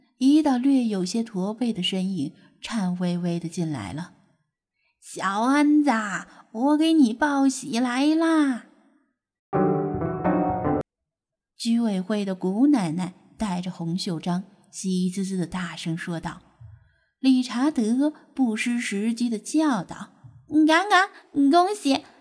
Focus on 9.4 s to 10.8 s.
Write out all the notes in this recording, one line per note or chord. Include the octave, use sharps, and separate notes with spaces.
D3 D#3 F#3 G3 F#4 G4
E3 F#4
F3 F#3 C4 D4 D#4 F#4
D3 B3 C4